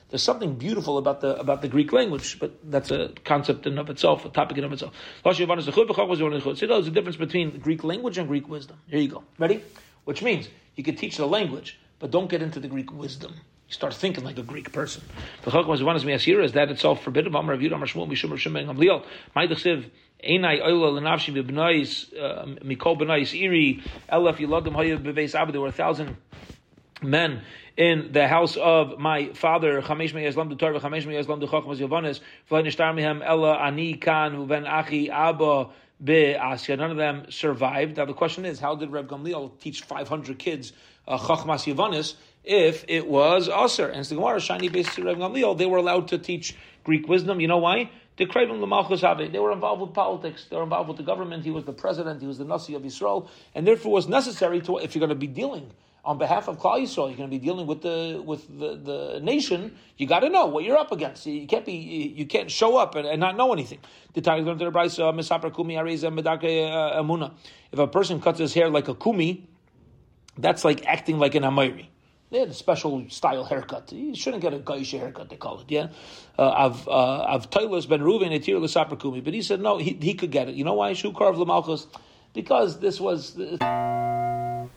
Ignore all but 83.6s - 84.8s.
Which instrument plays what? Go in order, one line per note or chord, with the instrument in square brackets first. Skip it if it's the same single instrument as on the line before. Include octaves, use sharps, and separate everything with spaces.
[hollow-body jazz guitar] B2 A5 [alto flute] F5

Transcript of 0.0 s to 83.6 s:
There's something beautiful about the about the Greek language, but that's a concept in of itself, a topic in of itself. There's a difference between Greek language and Greek wisdom. Here you go. Ready? Which means you can teach the language, but don't get into the Greek wisdom. You start thinking like a Greek person. Is that itself forbidden. B'Bnais uh. There were a thousand men in the house of my father, Chamesh Mei Yislam Torah, Chamesh Mei Yislam Duchachmas Nishtar Mihem Ella Ani Kan Uven Achi Abba Asya. None of them survived. Now the question is, how did Reb Gamliel teach 500 kids uh, Chachmas Yavanis if it was Aser. And the Gemara, Shiny based Rav Gamliel, they were allowed to teach Greek wisdom. You know why? They were involved with politics. They were involved with the government. He was the president. He was the Nasi of Israel. And therefore was necessary to, if you're going to be dealing on behalf of Klal Yisrael, you're going to be dealing with the with the, the nation. You got to know what you're up against. You can't be you can't show up and, and not know anything. Uh. If a person cuts his hair like a kumi, that's like acting like an amayri. They had a special style haircut. You shouldn't get a gaisha haircut, they call it, yeah? Uh, I've, uh, I've ben Ruven, etir. But he said, no, he, he could get it. You know why? Shu karv l'malchus because this was